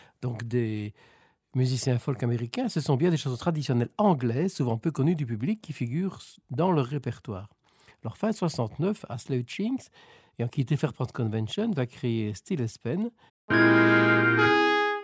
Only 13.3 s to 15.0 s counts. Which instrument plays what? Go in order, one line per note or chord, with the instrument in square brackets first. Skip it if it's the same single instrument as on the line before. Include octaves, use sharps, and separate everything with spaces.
[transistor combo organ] A#2 F4 G4 [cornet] G#3 [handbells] C4 E4 G#6
[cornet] G#4